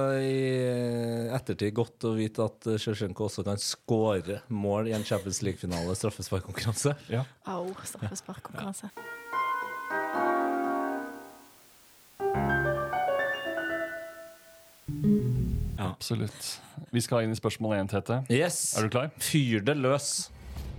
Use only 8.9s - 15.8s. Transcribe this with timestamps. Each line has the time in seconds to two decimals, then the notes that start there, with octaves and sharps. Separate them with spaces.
8.97 A#4
9.33 B4 C6
9.62 B4
9.90 D#4 G4
10.13 A#2 C#4 A#4
10.64 B3
12.20 G4
12.34 C#2
12.49 G6
12.65 D5
12.77 D6
12.93 F#5
13.08 C#5
13.19 A6
13.33 F7
13.45 E4
13.57 F#6
13.69 E5
14.88 D3
15.04 G#3
15.19 B2
15.35 A#1
15.51 D#1